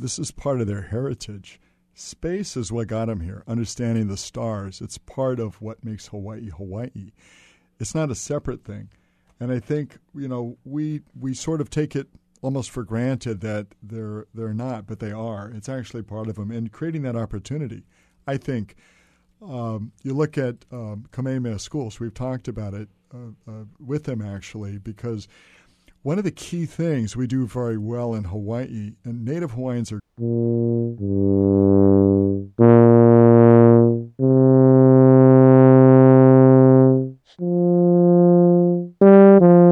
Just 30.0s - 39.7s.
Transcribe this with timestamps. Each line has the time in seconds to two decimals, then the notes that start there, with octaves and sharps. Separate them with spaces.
30.20 A#2
31.00 G2
32.61 A#2
34.21 C3
37.41 F3
39.02 G3
39.41 F3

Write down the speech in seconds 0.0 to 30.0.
This is part of their heritage. Space is what got them here. Understanding the stars, it's part of what makes Hawaii Hawaii. It's not a separate thing. And I think, you know, we we sort of take it almost for granted that they're they're not, but they are. It's actually part of them. And creating that opportunity, I think, um, you look at um, Kamehameha schools. We've talked about it uh, uh, with them actually because one of the key things we do very well in Hawaii, and Native Hawaiians are